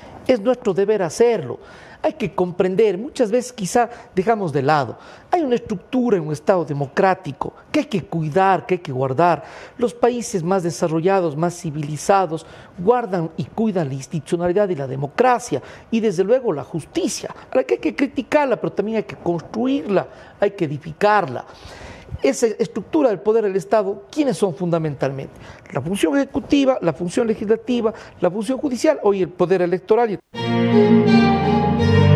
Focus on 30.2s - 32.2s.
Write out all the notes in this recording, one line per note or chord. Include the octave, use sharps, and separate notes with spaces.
A#2 F3 A#3 A#4
G#4
F2 D3 G3 A#3 G4
G#4
G2 D3 G3 A#4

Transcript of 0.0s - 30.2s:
Es nuestro deber hacerlo. Hay que comprender, muchas veces quizá dejamos de lado. Hay una estructura en un Estado democrático que hay que cuidar, que hay que guardar. Los países más desarrollados, más civilizados, guardan y cuidan la institucionalidad y la democracia y desde luego la justicia, que hay que criticarla, pero también hay que construirla, hay que edificarla esa estructura del poder del Estado, ¿quiénes son fundamentalmente? La función ejecutiva, la función legislativa, la función judicial, hoy el poder electoral y el